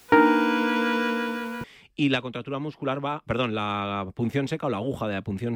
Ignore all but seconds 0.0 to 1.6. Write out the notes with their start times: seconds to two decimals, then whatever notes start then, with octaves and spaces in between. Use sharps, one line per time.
0.12 A#3 D4 D#4 A#4 B4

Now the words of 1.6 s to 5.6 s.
Y la contractura muscular va, perdón, la punción seca o la aguja de la punción